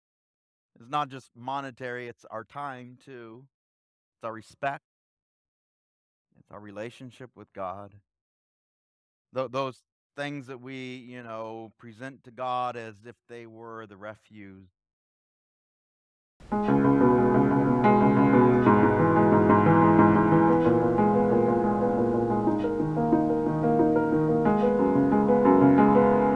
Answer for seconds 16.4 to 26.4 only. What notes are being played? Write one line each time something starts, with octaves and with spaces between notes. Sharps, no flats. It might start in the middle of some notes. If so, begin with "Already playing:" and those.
G#3
C#2
C#2
B2
G#3
C#2
C#2
B2
G#3
C#2
C#2
B2
G#3
G#2
G#2
E3
G#3
G#2
G#2
E3
G#3
G#2
G#2
E3
B3
A#2
A#2
G#3
B3
A#2
A#2
G#3
B3
A#2
A#2
G#3
D#4
A#4
D#3
A#3
D#4
A#4
D#3
A#3
D#4
A#4
D#3
A#3
G#3
B3
F#2
C#3
G#3
B3
F#2
C#3
G#3
B3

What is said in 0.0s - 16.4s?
It's not just monetary, it's our time too, it's our respect, it's our relationship with God. Th- those things that we, you know, present to God as if they were the refuse,